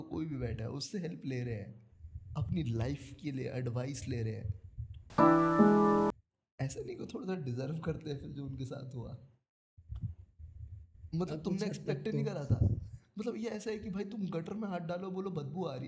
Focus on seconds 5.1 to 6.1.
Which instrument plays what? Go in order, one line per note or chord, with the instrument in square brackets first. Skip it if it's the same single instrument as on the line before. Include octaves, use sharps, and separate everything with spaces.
[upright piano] E3 [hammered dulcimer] D4 E4
[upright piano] G#3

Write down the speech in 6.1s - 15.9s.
ऐसा नहीं को थोड़ा सा डिजर्व करते हैं फिर जो उनके साथ हुआ। मतलब तुमने एक्सपेक्ट नहीं तो- करा था। मतलब ये ऐसा है कि भाई तुम गटर में हाथ डालो, बोलो, बदबू आ रही